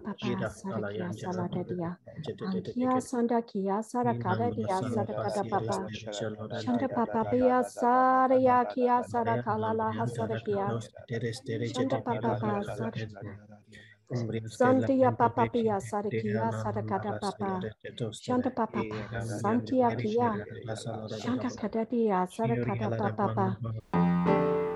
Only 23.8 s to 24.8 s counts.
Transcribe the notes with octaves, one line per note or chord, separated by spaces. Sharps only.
F2
D3 A3 D4 G4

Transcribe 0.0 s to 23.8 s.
papa, sadakia, saladadia. Antia, sandakia, sadakada dia, sadakada papa. Shanta papa pia, sadakia, sadakala laha, sadakia. Shanta papa papa, sadakia. Santia papa pia sarakia sarakada papa. Shanta papa santia kia. Shanta kadadia sarakada papa.